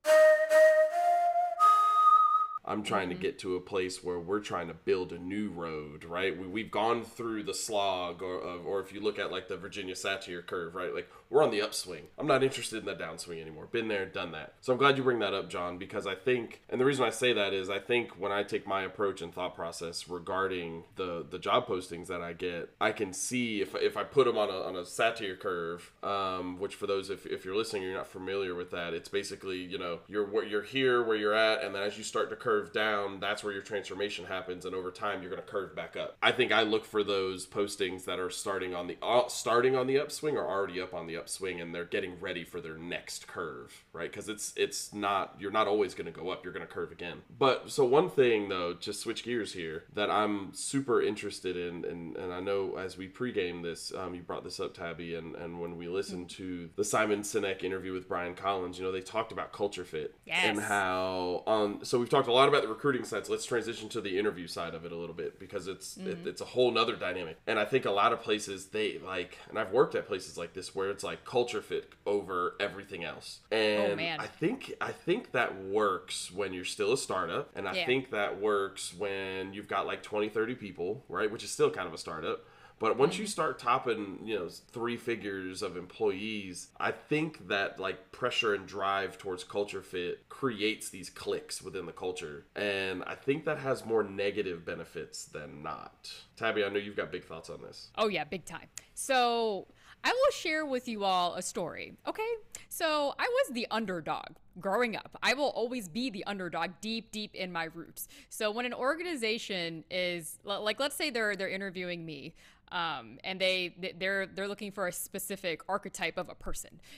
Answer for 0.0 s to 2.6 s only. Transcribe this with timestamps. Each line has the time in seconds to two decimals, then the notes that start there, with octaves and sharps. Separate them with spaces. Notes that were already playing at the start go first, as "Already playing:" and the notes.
0.06 D#5
0.49 D#5
0.91 F5
1.59 D#6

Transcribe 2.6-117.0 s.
I'm trying mm-hmm. to get to a place where we're trying to build a new road, right? We, we've gone through the slog, or, or if you look at like the Virginia Satir curve, right? Like we're on the upswing. I'm not interested in the downswing anymore. Been there, done that. So I'm glad you bring that up, John, because I think, and the reason I say that is I think when I take my approach and thought process regarding the the job postings that I get, I can see if, if I put them on a, on a Satir curve, um, which for those if, if you're listening, you're not familiar with that. It's basically you know you're you're here where you're at, and then as you start to curve down, that's where your transformation happens, and over time you're going to curve back up. I think I look for those postings that are starting on the uh, starting on the upswing or already up on the upswing, and they're getting ready for their next curve, right? Because it's it's not you're not always going to go up, you're going to curve again. But so one thing though, just switch gears here, that I'm super interested in, and, and I know as we pregame this, um, you brought this up, Tabby, and and when we listened to the Simon Sinek interview with Brian Collins, you know they talked about culture fit yes. and how on. So we've talked a lot about the recruiting side. So let's transition to the interview side of it a little bit because it's mm-hmm. it, it's a whole nother dynamic. And I think a lot of places they like, and I've worked at places like this where it's like culture fit over everything else. And oh. I think I think that works when you're still a startup, and I yeah. think that works when you've got like 20, 30 people, right? Which is still kind of a startup but once you start topping, you know, three figures of employees, I think that like pressure and drive towards culture fit creates these clicks within the culture. And I think that has more negative benefits than not. Tabby, I know you've got big thoughts on this. Oh, yeah, big time. So I will share with you all a story. Okay. So I was the underdog growing up. I will always be the underdog deep, deep in my roots. So when an organization is like, let's say they're they're interviewing me, um, and they they're they're looking for a specific archetype of a person.